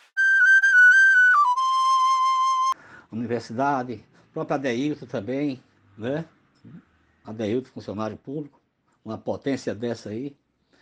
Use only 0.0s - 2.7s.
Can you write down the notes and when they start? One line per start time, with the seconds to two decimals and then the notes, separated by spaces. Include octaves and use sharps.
0.17 G6
0.39 F#6
0.45 G6
0.62 G6
0.72 F#6
0.92 G6
1.13 F#6
1.34 D6
1.44 B5
1.55 C6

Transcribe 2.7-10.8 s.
universidade, o próprio Adeilton também, né? Adeilton, funcionário público, uma potência dessa aí.